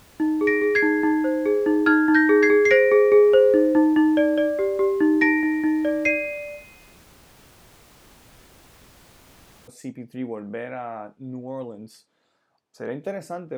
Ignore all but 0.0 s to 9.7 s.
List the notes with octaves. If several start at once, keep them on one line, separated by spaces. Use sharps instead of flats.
D#4
G#4
A#6 D7
G#4
G#6 C7
D#4
D#4
C5
G#4
D#4
D#4 F6 G#6
D#4
G6 A#6
G#4
G#6 C7
G#4
C7
C5 A#6 D7
G#4
G#4
C5
D#4
D#4
D#4
D5
D5
G4
G4
D#4
D#4 A#6 D7
D#4
D#4
D5
D5 C7 D#7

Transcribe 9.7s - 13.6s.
CP3 volver a New Orleans, sería interesante